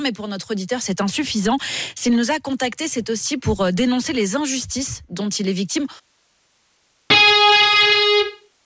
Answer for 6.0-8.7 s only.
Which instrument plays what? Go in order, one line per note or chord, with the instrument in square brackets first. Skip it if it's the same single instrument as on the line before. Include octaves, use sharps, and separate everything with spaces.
[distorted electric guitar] G#4 G#5